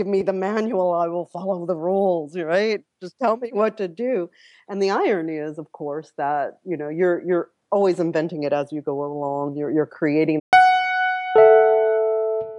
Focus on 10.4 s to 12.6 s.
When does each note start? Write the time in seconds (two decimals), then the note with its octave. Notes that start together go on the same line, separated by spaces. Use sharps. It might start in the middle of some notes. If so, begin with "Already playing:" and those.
10.53 F#5
11.36 A4 E5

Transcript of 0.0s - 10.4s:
give me the manual, I will follow the rules, right? Just tell me what to do. And the irony is, of course, that, you know, you're, you're, always inventing it as you go along. You're, you're creating